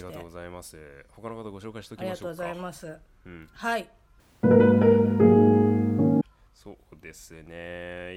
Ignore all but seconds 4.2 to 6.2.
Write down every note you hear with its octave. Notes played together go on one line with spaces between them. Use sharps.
G#2 F#3 A#3 D#4 B4
A#4
B4
A#4
G#2 F#3 A#3 D#4 G#4
D#3 A#3 C#4